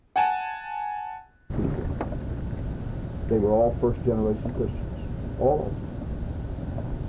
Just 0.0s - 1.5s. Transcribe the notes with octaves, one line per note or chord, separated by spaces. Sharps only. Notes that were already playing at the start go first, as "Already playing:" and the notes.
F#5 G#5 A5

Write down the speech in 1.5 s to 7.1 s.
people. They were all first generation Christians. all of them.